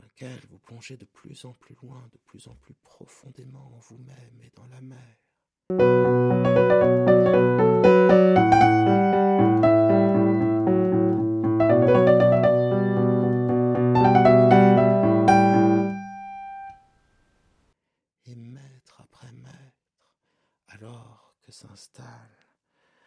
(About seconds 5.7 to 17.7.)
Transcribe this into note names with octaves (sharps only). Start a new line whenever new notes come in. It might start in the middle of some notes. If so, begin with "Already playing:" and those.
Already playing: F#3
B2 B4
B2
F#3
C#5
F#3 B4
D5
B2 C#5
F#3 D5
C#5
B2 B4
F#3 A4
F#3 B4
F#3 D5
A2 F#5
G5
A2 F#5
G3
G3
A2
A2 E5
G3
A2
A2
F#3
A2
A2
A2
E5
B2 D5
C#5
B4
F#3 C#5
D5
B2 D5
E5
B2 D5
G3
B2
B2
B2
B2
A5
G3 G5
F#5
B2 E5
G3 F#5
G3 E5
A2
G3 G5
A2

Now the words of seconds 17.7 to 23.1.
et mètre après mètre, alors que s'installe